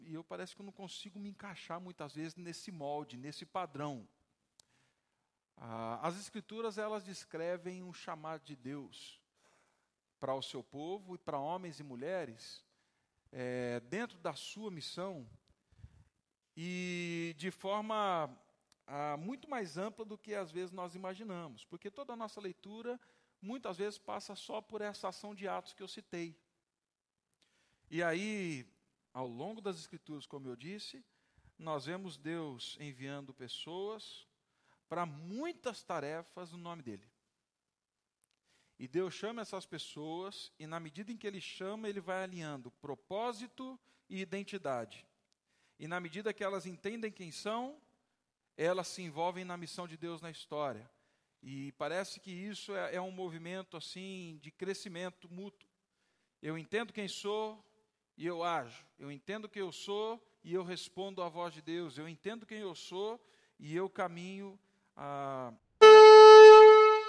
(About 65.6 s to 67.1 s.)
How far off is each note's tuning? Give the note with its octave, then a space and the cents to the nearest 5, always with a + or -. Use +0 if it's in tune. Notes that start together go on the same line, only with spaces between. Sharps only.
A4 -30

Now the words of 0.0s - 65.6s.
e eu parece que eu não consigo me encaixar muitas vezes nesse molde, nesse padrão. Ah, as Escrituras elas descrevem um chamado de Deus para o seu povo e para homens e mulheres é, dentro da sua missão e de forma ah, muito mais ampla do que às vezes nós imaginamos, porque toda a nossa leitura muitas vezes passa só por essa ação de atos que eu citei. E aí, ao longo das Escrituras, como eu disse, nós vemos Deus enviando pessoas para muitas tarefas no nome dele. E Deus chama essas pessoas, e na medida em que Ele chama, Ele vai alinhando propósito e identidade. E na medida que elas entendem quem são, elas se envolvem na missão de Deus na história. E parece que isso é, é um movimento assim de crescimento mútuo. Eu entendo quem sou e eu ajo. Eu entendo quem eu sou e eu respondo à voz de Deus. Eu entendo quem eu sou e eu caminho ah,